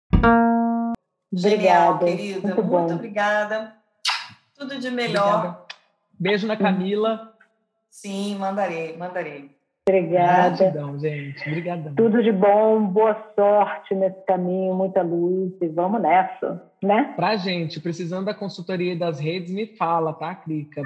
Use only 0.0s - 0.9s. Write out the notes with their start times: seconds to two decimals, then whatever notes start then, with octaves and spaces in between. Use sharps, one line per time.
0.13 B3
0.23 A#3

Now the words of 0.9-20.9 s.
Genial, querida. Muito, muito obrigada. Tudo de melhor. Obrigada. Beijo na Camila. Sim, mandarei, mandarei. Obrigada. Gratidão, gente. Obrigadão. Tudo de bom, boa sorte nesse caminho, muita luz e vamos nessa, né? Pra gente, precisando da consultoria das redes, me fala, tá, Crica?